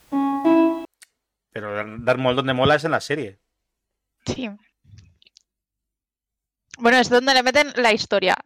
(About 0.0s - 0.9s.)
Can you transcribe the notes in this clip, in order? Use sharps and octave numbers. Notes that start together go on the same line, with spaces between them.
C#4
E4